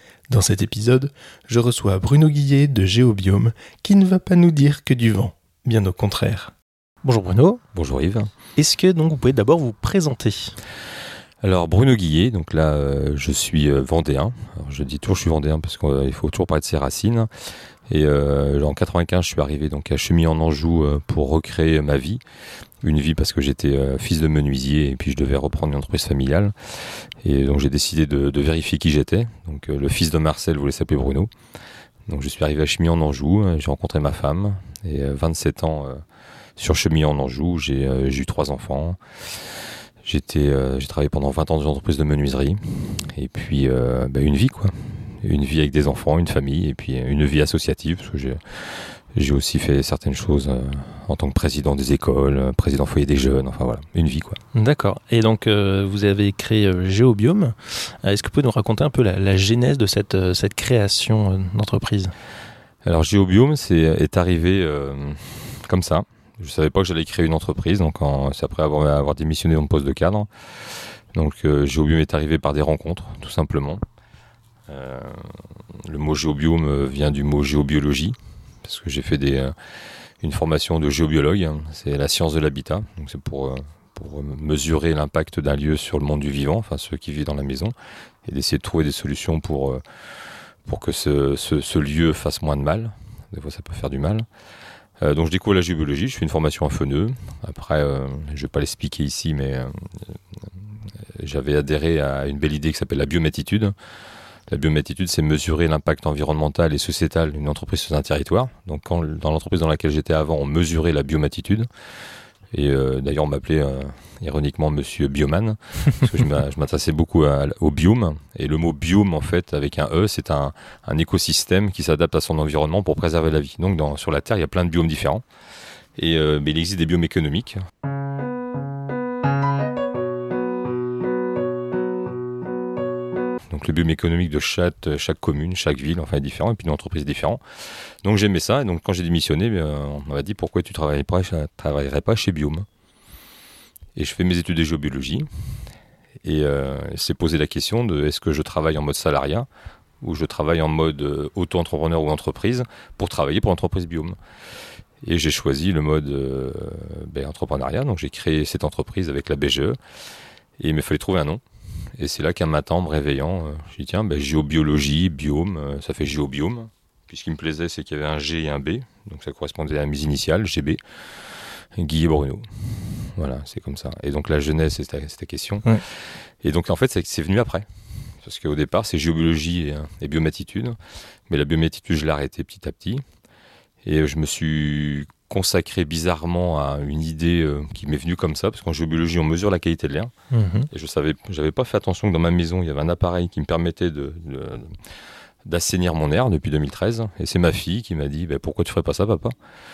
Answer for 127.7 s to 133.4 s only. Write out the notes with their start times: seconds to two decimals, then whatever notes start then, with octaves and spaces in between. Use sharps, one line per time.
127.84 C#3
128.19 B3
128.54 C#3
128.89 B3
129.23 C#3 G#5
129.42 B5
129.59 B3 D#5
129.77 C#5
129.94 B2 C#5
130.30 F#3 B3
130.65 B2
131.00 F#3 B3
131.36 B2 C#5
131.72 F#3 B3
132.06 B2
132.42 F#3 B3
132.77 B2 C#5
133.12 F#3 B3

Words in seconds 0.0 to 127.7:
Dans cet épisode, je reçois Bruno Guillet de Géobiome qui ne va pas nous dire que du vent, bien au contraire. Bonjour Bruno. Bonjour Yves. Est-ce que donc vous pouvez d'abord vous présenter? Alors Bruno Guillet, donc là euh, je suis euh, vendéen. Alors, je dis toujours je suis vendéen parce qu'il faut toujours parler de ses racines. Et euh, en 95, je suis arrivé donc à Chemillé en Anjou euh, pour recréer ma vie. Une vie parce que j'étais euh, fils de menuisier et puis je devais reprendre une entreprise familiale. Et donc j'ai décidé de, vérifier qui j'étais. Donc le fils de Marcel voulait s'appeler Bruno. Donc je suis arrivé à Chemillé en Anjou, j'ai rencontré ma femme et 27 ans sur Chemillé en Anjou, j'ai eu trois enfants. J'ai travaillé pendant 20 ans dans une entreprise de menuiserie et puis bah, une vie quoi une vie avec des enfants, une famille, et puis une vie associative, parce que j'ai, j'ai aussi fait certaines choses euh, en tant que président des écoles, euh, président foyer des jeunes, enfin voilà, une vie quoi. D'accord. Et donc euh, vous avez créé euh, Géobiome. Est-ce que vous pouvez nous raconter un peu la, la genèse de cette, cette création d'entreprise? Alors Géobiome c'est, est arrivé comme ça. Je savais pas que j'allais créer une entreprise, donc en, c'est après avoir, avoir démissionné de mon poste de cadre. Donc Géobiome est arrivé par des rencontres, tout simplement. Euh, le mot géobiome vient du mot géobiologie, parce que j'ai fait euh, une formation de géobiologue, hein. c'est la science de l'habitat, donc c'est pour, euh, pour mesurer l'impact d'un lieu sur le monde du vivant, enfin ceux qui vivent dans la maison, et d'essayer de trouver des solutions pour, pour que ce, lieu fasse moins de mal. Des fois ça peut faire du mal. Donc je découvre la géobiologie, je fais une formation à Feneux. Après, je ne vais pas l'expliquer ici, mais j'avais adhéré à une belle idée qui s'appelle la biométitude. La biométitude, c'est mesurer l'impact environnemental et sociétal d'une entreprise sur un territoire. Donc, dans l'entreprise dans laquelle j'étais avant, on mesurait la biomatitude. Et euh, d'ailleurs, on m'appelait euh, ironiquement Monsieur Bioman, parce que je m'intéressais beaucoup au biome. Et le mot biome, en fait, avec un E, c'est un, écosystème qui s'adapte à son environnement pour préserver la vie. Donc, sur la Terre, il y a plein de biomes différents. Et euh, il existe des biomes économiques.